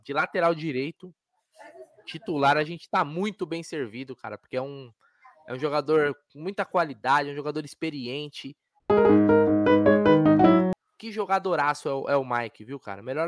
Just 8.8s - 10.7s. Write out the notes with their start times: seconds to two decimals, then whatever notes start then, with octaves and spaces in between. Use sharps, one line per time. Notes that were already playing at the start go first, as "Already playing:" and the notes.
8.90 G#3 G#4
8.97 A#4
9.05 G#4
9.09 G#2
9.28 G#2 A#4
9.47 G#2
9.66 G#2 B4
9.86 G#3 C#5
10.05 D#3 B4
10.25 G#2 D#4
10.39 F#4
10.44 F#3 E4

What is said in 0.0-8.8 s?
de lateral direito, titular, a gente tá muito bem servido, cara, porque é um, é um jogador com muita qualidade, é um jogador experiente